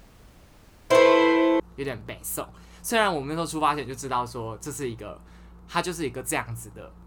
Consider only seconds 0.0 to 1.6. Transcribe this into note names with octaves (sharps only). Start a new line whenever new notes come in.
A3 E4 B4 C5